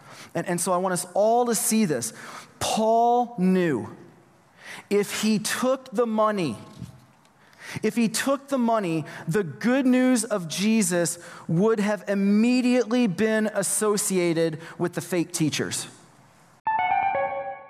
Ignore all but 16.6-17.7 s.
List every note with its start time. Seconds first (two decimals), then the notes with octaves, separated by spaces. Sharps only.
16.67 A5
16.79 F#5
16.91 G5
17.03 G5
17.15 C#5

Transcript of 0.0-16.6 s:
And, and so I want us all to see this. Paul knew if he took the money, if he took the money, the good news of Jesus would have immediately been associated with the fake teachers.